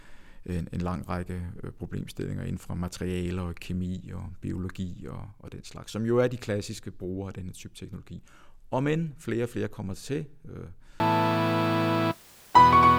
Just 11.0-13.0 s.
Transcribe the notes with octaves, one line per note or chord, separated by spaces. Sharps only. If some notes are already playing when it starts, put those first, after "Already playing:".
Already playing: A2 E3 B3 E4 A5
E2 B2 B3 F#4 B5
C#6
C#6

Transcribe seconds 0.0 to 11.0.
øh, en, en lang række øh, problemstillinger inden for materialer og kemi og biologi og, og den slags, som jo er de klassiske brugere af denne type teknologi. Og men flere og flere kommer til øh,